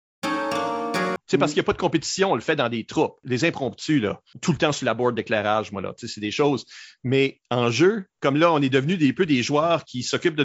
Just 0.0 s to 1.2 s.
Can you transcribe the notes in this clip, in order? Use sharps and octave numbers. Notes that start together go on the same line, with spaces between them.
C#4 D#4 A4 G5
A#3 D4
F#3 F#4 G#4 A#4 C#5 D5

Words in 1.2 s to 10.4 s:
parce mm. qu'il n'y a pas de compétition, on le fait dans des troupes, des impromptus, là, tout le temps sur la board d'éclairage, moi, là, c'est des choses. Mais en jeu, comme là, on est devenu des peu des joueurs qui s'occupent de